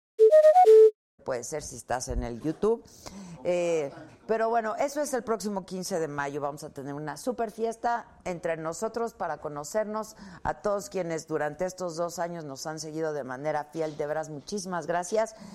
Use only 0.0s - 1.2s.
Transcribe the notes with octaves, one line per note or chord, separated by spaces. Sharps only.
A4
D#5
D#5
F#5
A4